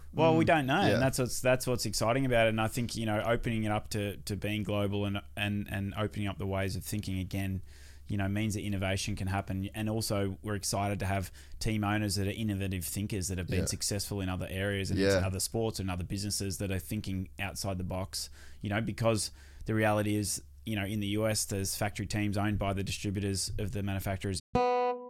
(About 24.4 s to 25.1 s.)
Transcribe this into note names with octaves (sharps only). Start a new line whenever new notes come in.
B3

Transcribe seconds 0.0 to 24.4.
Well, we don't know, Yeah. and that's what's that's what's exciting about it. And I think you know, opening it up to, to being global and and and opening up the ways of thinking again, you know, means that innovation can happen. And also, we're excited to have team owners that are innovative thinkers that have been Yeah. successful in other areas and other sports and other businesses that are thinking outside the box. You know, because the reality is. You know, in the US, there's factory teams owned by the distributors of the manufacturers